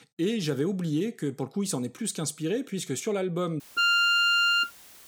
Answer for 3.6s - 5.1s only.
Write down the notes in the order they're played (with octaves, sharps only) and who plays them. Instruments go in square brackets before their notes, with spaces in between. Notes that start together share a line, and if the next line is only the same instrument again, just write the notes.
[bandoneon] F6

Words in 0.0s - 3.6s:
et j'avais oublié que pour le coup il s'en est plus qu'inspiré puisque sur l'album